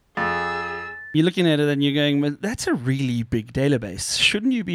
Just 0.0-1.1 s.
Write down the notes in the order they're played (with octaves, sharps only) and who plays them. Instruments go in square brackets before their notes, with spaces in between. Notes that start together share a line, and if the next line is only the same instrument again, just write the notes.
[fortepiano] F2 [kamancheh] G#4 E6 [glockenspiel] A6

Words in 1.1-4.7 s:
you're looking at it and you're going, well, that's a really big database. Shouldn't you be